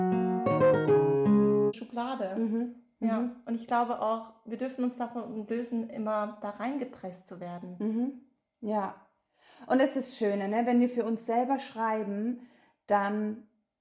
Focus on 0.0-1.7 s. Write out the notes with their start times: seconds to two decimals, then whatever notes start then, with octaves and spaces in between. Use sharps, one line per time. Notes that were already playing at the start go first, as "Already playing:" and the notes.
Already playing: F#3 F#4
0.12 A#3
0.46 D#3 C#5
0.60 C5
0.74 A#4
0.88 C#3 G#4
1.25 G#3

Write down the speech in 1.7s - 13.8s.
Schublade. Mhm. Ja. Mhm. Und ich glaube auch, wir dürfen uns davon lösen, immer da reingepresst zu werden. Mhm. Ja. Und es ist schön, ne? wenn wir für uns selber schreiben, dann